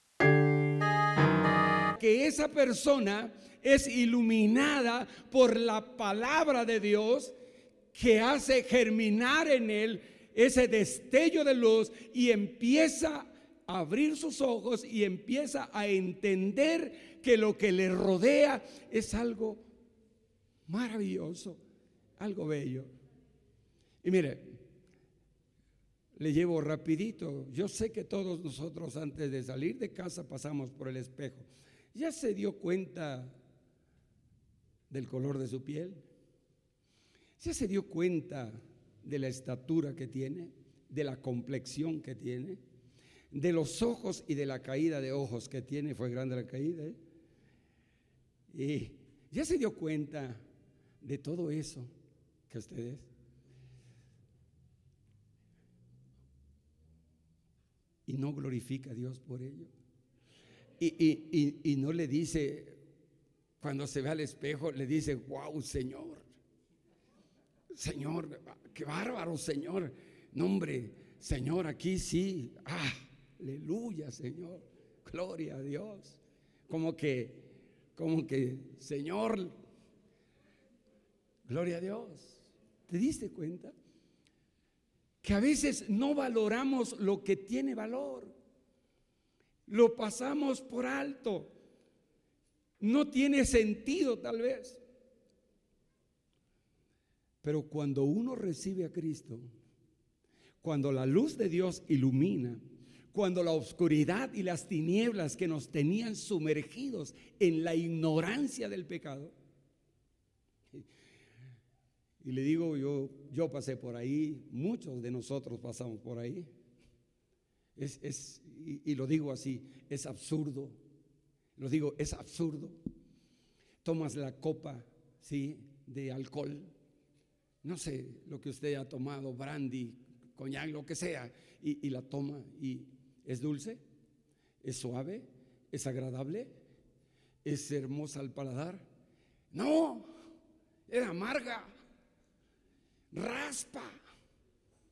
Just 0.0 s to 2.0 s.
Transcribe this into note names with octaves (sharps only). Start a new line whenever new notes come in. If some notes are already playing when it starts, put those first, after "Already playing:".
D3 G4 G#6 C7
G#4 D#5 G#5
F#2 D#3 E3
G#4 D5 D#5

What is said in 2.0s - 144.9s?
que esa persona es iluminada por la palabra de Dios que hace germinar en él ese destello de luz y empieza a abrir sus ojos y empieza a entender que lo que le rodea es algo maravilloso, algo bello. Y mire, le llevo rapidito. Yo sé que todos nosotros antes de salir de casa pasamos por el espejo. ¿Ya se dio cuenta del color de su piel? ¿Ya se dio cuenta de la estatura que tiene, de la complexión que tiene, de los ojos y de la caída de ojos que tiene. Fue grande la caída. ¿eh? Y ya se dio cuenta de todo eso que ustedes. Y no glorifica a Dios por ello. Y, y no le dice cuando se ve al espejo le dice, wow, Señor. Señor, qué bárbaro, Señor. Nombre, Señor, aquí sí. Ah, aleluya, Señor. Gloria a Dios. Como que, como que, Señor, gloria a Dios. ¿Te diste cuenta? Que a veces no valoramos lo que tiene valor. Lo pasamos por alto. No tiene sentido tal vez. Pero cuando uno recibe a Cristo, cuando la luz de Dios ilumina, cuando la oscuridad y las tinieblas que nos tenían sumergidos en la ignorancia del pecado, y le digo, yo, yo pasé por ahí, muchos de nosotros pasamos por ahí. Es, es, y, y lo digo así, es absurdo. Lo digo, es absurdo. Tomas la copa, ¿sí? De alcohol no sé, lo que usted ha tomado, brandy, coñac, lo que sea, y, la toma y es dulce, es suave, es agradable, es hermosa al paladar. No, es amarga, raspa,